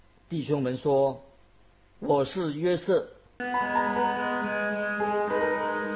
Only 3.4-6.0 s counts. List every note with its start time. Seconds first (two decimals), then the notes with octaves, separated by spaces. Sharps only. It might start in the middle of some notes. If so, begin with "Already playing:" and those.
Already playing: B3
3.54 B5
3.61 G#3
3.75 A#5
3.89 B3
3.96 B4
4.17 G#3
4.44 G#3
4.72 G#3
5.00 G#3 G#4
5.28 D#4 B4
5.41 A#4
5.56 G#3